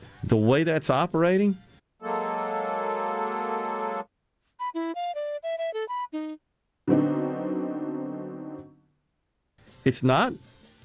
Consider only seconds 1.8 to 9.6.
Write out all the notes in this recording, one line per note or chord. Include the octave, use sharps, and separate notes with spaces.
F#3 G#3 A#3 A4
B5
E4
F5
D5
E5
E5
A4
B5
D#4
D3 F#3 B3 C4 D4 D#4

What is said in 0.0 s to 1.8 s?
the way that's operating.